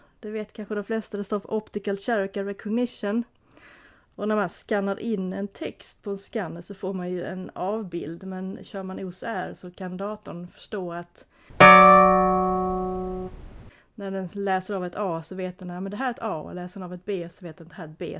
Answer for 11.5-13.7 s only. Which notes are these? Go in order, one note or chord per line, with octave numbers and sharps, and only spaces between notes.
F#3 D5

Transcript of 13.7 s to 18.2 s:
när den läser av ett A så vet den att det här är ett A och läser den av ett B så vet den att det här är ett B